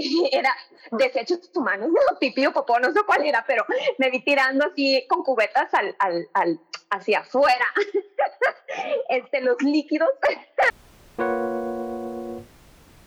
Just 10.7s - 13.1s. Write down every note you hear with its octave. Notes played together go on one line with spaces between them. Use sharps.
A#3 F4 B4 C#5 F#5